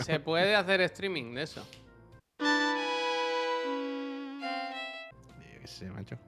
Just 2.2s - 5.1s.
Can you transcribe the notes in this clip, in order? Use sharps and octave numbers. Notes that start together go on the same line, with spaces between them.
D4 E4 B4 A5
G#5
C#4
C4 F5
E5